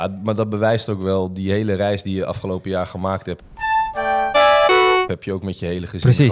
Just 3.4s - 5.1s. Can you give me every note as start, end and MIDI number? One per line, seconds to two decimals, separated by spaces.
3.60 3.88 81
3.95 4.29 57
3.95 4.29 74
3.95 4.29 79
4.34 4.66 74
4.34 4.68 76
4.34 4.68 80
4.69 5.02 66
4.69 4.93 69
4.69 4.93 71